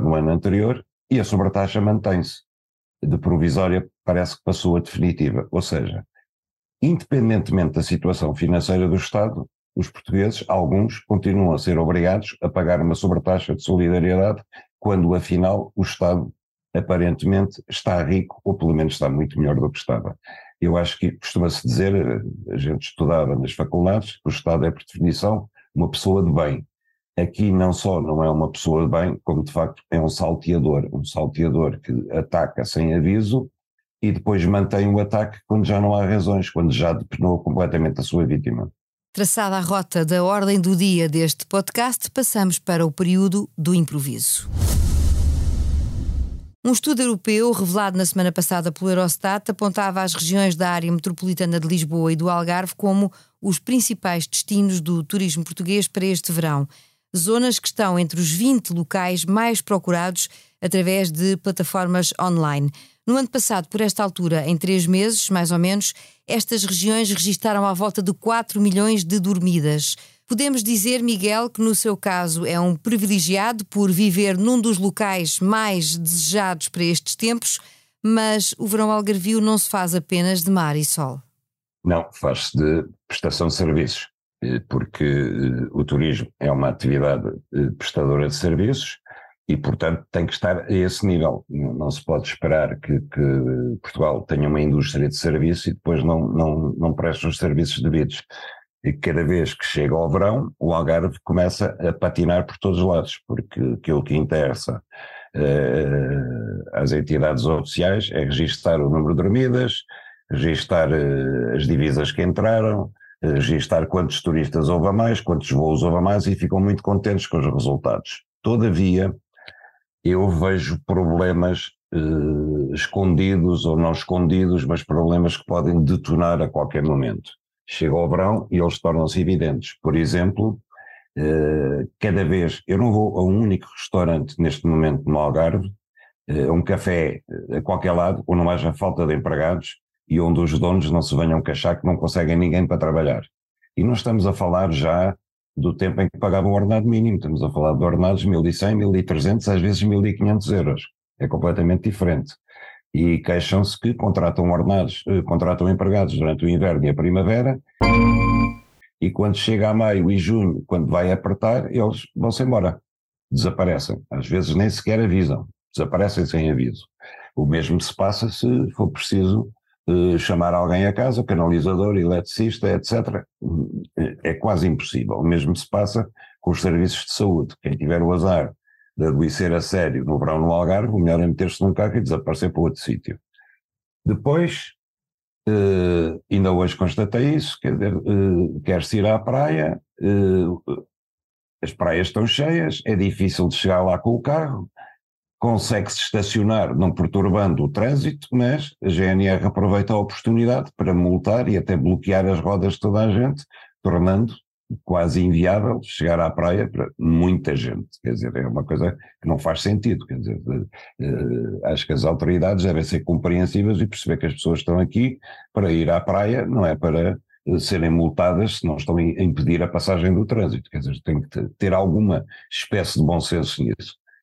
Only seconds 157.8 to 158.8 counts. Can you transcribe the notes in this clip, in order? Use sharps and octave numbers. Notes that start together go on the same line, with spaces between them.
G1 A2 A#3 C#4 C6 D7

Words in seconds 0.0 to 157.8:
no ano anterior e a sobretaxa mantém-se. De provisória parece que passou a definitiva. Ou seja, independentemente da situação financeira do Estado, os portugueses, alguns, continuam a ser obrigados a pagar uma sobretaxa de solidariedade quando afinal o Estado aparentemente está rico, ou pelo menos está muito melhor do que estava. Eu acho que costuma-se dizer, a gente estudava nas faculdades, que o Estado é, por definição, uma pessoa de bem. Aqui não só não é uma pessoa de bem, como de facto é um salteador, um salteador que ataca sem aviso, e depois mantém o ataque quando já não há razões, quando já depenou completamente a sua vítima. Traçada a rota da ordem do dia deste podcast, passamos para o período do improviso. Um estudo europeu revelado na semana passada pelo Eurostat apontava as regiões da área metropolitana de Lisboa e do Algarve como os principais destinos do turismo português para este verão. Zonas que estão entre os 20 locais mais procurados através de plataformas online. No ano passado, por esta altura, em três meses, mais ou menos, estas regiões registaram à volta de 4 milhões de dormidas. Podemos dizer, Miguel, que no seu caso é um privilegiado por viver num dos locais mais desejados para estes tempos, mas o verão algarvio não se faz apenas de mar e sol. Não, faz-se de prestação de serviços, eh, porque eh, o turismo é uma atividade eh, prestadora de serviços e, portanto, tem que estar a esse nível. Não se pode esperar que, que Portugal tenha uma indústria de serviço e depois não, não, não preste os serviços devidos. E cada vez que chega ao verão, o Algarve começa a patinar por todos os lados, porque aquilo que interessa uh, às entidades oficiais é registar o número de dormidas, registar uh, as divisas que entraram, uh, registar quantos turistas houve a mais, quantos voos houve a mais e ficam muito contentes com os resultados. Todavia, eu vejo problemas eh, escondidos ou não escondidos, mas problemas que podem detonar a qualquer momento. Chega o verão e eles tornam-se evidentes. Por exemplo, eh, cada vez, eu não vou a um único restaurante neste momento no Algarve, eh, um café eh, a qualquer lado, onde não haja falta de empregados e onde os donos não se venham queixar que não conseguem ninguém para trabalhar. E não estamos a falar já do tempo em que pagavam o ordenado mínimo. Estamos a falar de ordenados 1.100, 1.300, às vezes 1.500 euros. É completamente diferente. E queixam-se que contratam ordenados, eh, contratam empregados durante o inverno e a primavera,